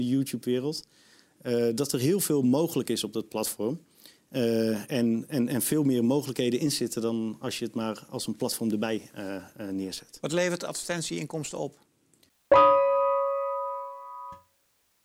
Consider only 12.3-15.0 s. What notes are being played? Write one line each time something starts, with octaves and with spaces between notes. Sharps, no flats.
C#5 B5 D#6